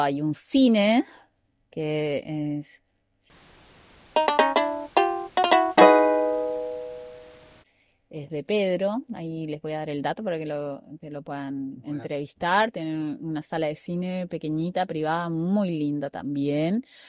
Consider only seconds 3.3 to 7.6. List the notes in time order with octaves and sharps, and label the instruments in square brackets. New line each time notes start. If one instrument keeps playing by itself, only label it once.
[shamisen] D#4
D4
C#4 D#4
D4 E4
F4 G4
F#4
F4
E4 F#4
[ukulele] D#4 G#4 B4 D#5 [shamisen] E4 F#4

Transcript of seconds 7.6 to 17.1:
es de Pedro. Ahí les voy a dar el dato para que lo, que lo puedan entrevistar. Tienen una sala de cine pequeñita, privada, muy linda también.